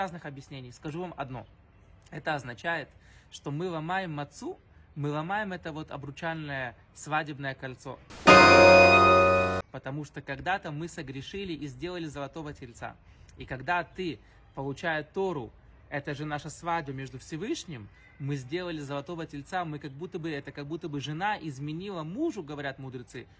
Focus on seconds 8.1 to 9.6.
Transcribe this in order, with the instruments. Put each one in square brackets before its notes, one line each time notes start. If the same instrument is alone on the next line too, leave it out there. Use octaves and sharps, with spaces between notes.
[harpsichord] F#2 [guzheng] D#4 A#4 C5 [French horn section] F4 G4 C#5 [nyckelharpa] D#6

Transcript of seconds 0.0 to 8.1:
разных объяснений. Скажу вам одно. Это означает, что мы ломаем мацу, мы ломаем это вот обручальное свадебное кольцо,